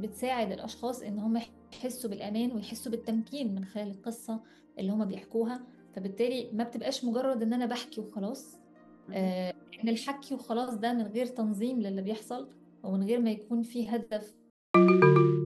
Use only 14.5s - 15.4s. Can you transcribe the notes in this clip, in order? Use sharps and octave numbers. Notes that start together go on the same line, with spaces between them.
F#3 F4
F#4
D3 F#4
F4